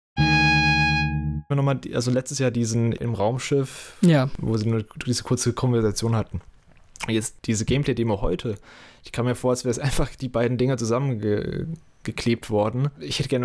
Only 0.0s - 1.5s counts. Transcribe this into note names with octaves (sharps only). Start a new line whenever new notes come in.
D2 D#3 G#5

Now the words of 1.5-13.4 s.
wir nochmal, also letztes Jahr diesen im Raumschiff, Ja, wo sie nur diese kurze Konversation hatten. Jetzt diese Gameplay-Demo heute, die kam mir vor, als wäre es einfach die beiden Dinger zusammengeklebt worden. Ich hätte gerne